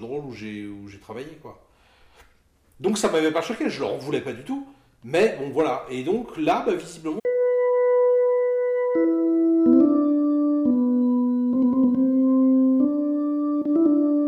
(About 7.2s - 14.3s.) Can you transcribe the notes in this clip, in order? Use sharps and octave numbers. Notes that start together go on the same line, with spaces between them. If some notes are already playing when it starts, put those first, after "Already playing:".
B4
E4
B3
C4
D4
B3
C4
B3
C4
B3
C4
D4
D4
E4
D4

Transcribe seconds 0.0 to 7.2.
de rôle où j'ai où j'ai travaillé, quoi. Donc ça m'avait pas choqué, je leur en voulais pas du tout. Mais bon, voilà. Et donc là, bah, visiblement,